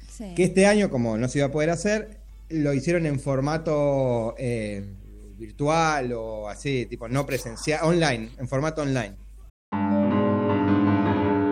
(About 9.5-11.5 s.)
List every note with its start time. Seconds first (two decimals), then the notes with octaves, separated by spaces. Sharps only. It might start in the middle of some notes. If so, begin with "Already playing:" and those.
9.72 G2 G#3
9.91 D5
10.03 B2
10.11 G#2 G#4
10.30 D4
10.49 G2 D4
10.68 G#2 D4
10.86 G2 D5
11.06 F2 G#4
11.24 G2 D4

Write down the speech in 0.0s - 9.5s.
Sí. Que este año, como no se iba a poder hacer, lo hicieron en formato eh, virtual o así, tipo no presencial, online, en formato online.